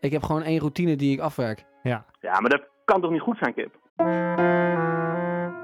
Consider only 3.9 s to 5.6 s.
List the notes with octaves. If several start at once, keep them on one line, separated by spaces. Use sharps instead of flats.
F3 E4
F3 F4
E3
F3